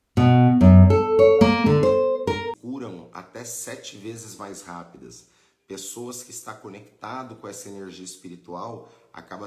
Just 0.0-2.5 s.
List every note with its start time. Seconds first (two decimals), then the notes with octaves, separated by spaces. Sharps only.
0.17 B2
0.61 F#2
0.90 A4
1.19 C#5
1.41 A#3
1.66 D3
1.83 C5
2.27 A#4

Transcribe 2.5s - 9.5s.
curam até sete vezes mais rápidas. Pessoas que estão conectado com essa energia espiritual acaba